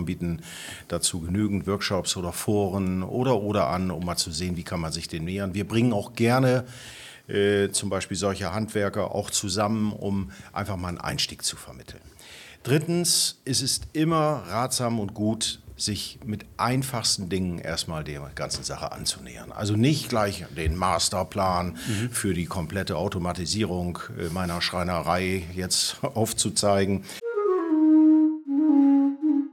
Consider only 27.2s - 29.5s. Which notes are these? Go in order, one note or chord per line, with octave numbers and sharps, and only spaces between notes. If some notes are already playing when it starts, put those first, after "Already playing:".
A#4
G#4
F#4
E4
D#4
C#4
D#4
C#4
D#4
C#4